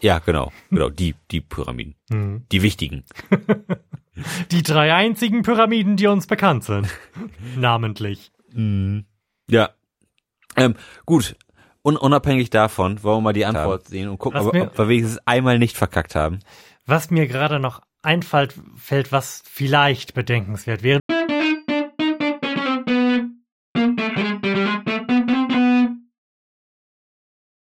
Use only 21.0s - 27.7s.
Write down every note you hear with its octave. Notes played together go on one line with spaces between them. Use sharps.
E4
D4
D#4
D4
D#4
D4
C#4
C#4
C4
B3
A#3
A3
G3
G#3
G3
G3
G#3
A3
B3
B3
C4
C4
B3